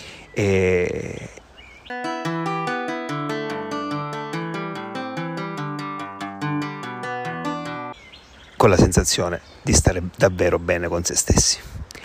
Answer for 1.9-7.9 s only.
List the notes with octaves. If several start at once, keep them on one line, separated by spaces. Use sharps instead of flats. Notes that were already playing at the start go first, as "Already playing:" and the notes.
Already playing: B3
E4
E3
G4
B3
E4
D3
A3
G2
D4
D3
A3
E3
G3
A2
C4
E3
G3
D3
G3
G2
G2
D3
G3
B2
B3
E2
D4
B2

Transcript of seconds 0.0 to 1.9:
e